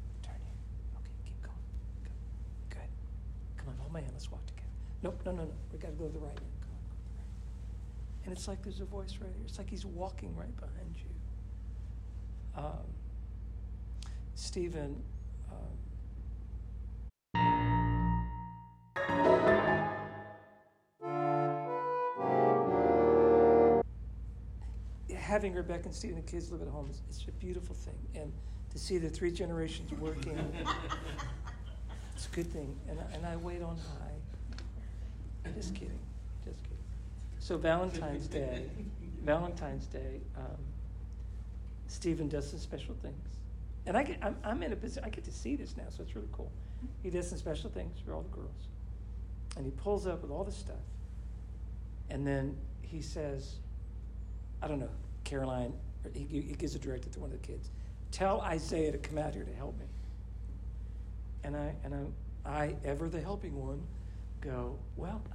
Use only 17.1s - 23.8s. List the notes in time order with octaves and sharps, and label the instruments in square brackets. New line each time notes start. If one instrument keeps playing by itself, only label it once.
[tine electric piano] A#1 A#5
[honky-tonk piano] C#5 G#6 A#6
A#1 A#5
E4 F#4 A4 B4 D#5 E5
G#1 A6
G#5
[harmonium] D3 F4 A4
B4
G#2 C3 F#3 A#3 C#4 G4
D#2 A#2 F#3 G3 A#3 D4